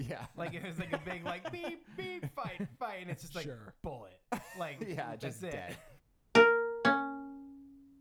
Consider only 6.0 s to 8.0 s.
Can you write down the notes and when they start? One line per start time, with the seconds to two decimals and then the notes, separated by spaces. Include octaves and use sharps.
6.35 A#4
6.85 C#4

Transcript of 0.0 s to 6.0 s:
Yeah. Like it was like a big like beep beep fight fight and it's just like Sure. bullet. Like yeah, just it. dead.